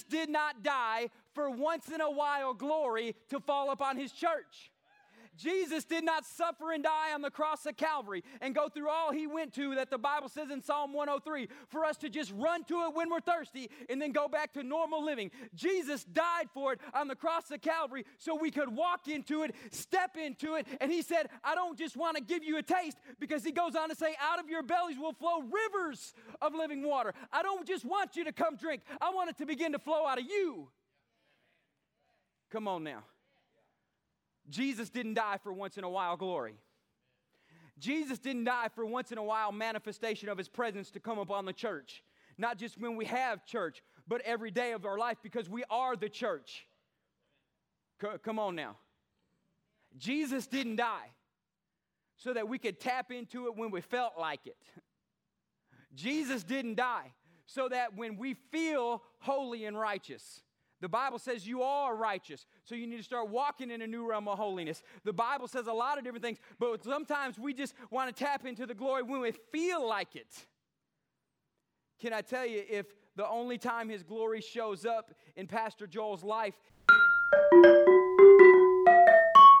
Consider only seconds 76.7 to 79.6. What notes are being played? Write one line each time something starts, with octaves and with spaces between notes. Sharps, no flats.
F6
D5
F4
D5
F#4
G4
F#4
F#4
F5
E5
C#6